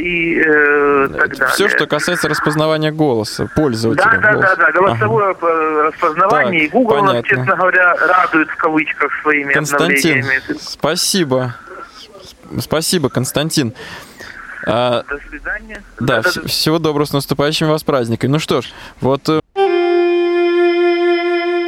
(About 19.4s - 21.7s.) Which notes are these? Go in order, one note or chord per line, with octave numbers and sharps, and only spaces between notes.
G4
F4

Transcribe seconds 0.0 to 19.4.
и э, так далее. Все, что касается распознавания голоса пользователя. Да, да, да, да, голосовое ага. распознавание. Так, и Google понятно. нас, честно говоря, радует в кавычках своими Константин, обновлениями. спасибо. Спасибо, Константин. А, До свидания. Да, да, да, всего доброго, с наступающими вас праздниками. Ну что ж, вот, э,